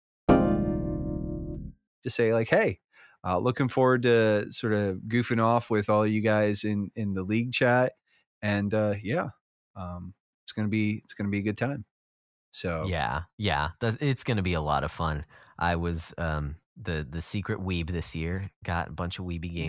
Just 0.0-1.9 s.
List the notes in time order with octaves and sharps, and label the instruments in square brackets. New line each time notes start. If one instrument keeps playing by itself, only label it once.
[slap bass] D#1 C2 F3 [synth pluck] G#3 C4 [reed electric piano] D#4 F4 D5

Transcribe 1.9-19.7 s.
just say like, hey. Uh, looking forward to sort of goofing off with all you guys in in the league chat, and uh, yeah, um, it's gonna be it's gonna be a good time. So Yeah, yeah, it's to be a lot of fun. I was um, the the secret weeb this year. Got a bunch of weeby games.